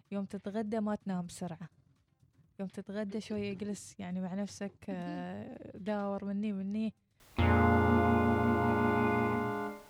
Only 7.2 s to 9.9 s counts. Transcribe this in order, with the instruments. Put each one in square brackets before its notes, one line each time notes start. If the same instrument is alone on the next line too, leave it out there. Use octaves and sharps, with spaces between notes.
[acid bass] F2 [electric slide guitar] A#2 [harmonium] G#3 D4 F5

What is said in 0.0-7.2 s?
يوم تتغدى ما تنام بسرعة. يوم تتغدى شوية اجلس يعني مع نفسك آه، داور مني مني